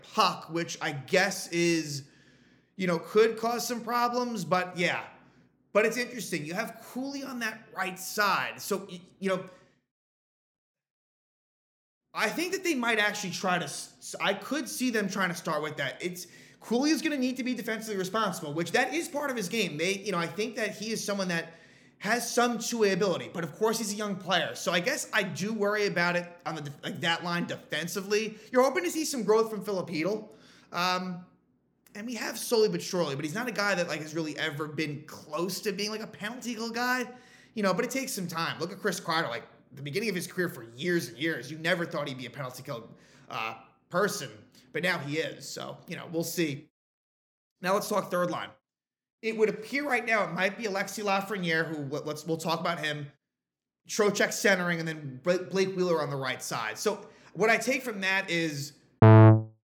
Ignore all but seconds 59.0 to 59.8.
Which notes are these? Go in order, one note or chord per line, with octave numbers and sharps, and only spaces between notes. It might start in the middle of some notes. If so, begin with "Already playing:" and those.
A2